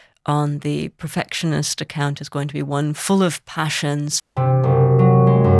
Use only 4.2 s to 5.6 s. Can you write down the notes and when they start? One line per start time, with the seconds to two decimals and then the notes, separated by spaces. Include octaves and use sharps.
4.36 C3
4.64 F#1
4.99 F#3
5.27 G#3
5.44 F#2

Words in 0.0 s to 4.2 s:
on the perfectionist account is going to be one full of passions,